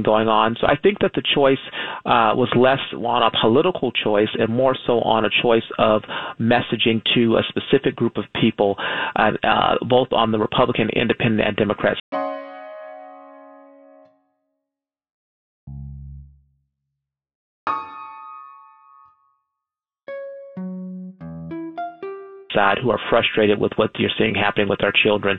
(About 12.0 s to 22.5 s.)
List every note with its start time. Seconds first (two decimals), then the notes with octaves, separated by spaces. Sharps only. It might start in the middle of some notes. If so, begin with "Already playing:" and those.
12.12 C#4 C#5 D#5 F#5 C6
15.67 C#2
17.67 A5 C#6 D#6
20.08 C#5
20.57 F#3
21.21 E2
21.51 E4
21.78 F5
22.03 G4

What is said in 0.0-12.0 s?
going on. So I think that the choice uh, was less on a political choice and more so on a choice of messaging to a specific group of people, uh, uh, both on the Republican, Independent, and Democrat